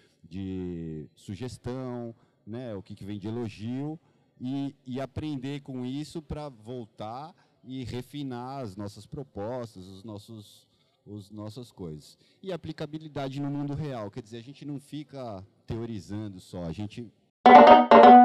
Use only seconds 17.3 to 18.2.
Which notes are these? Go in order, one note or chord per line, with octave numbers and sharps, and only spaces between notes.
B3
A#3 D4
B3 D#4
A#3 D4
B3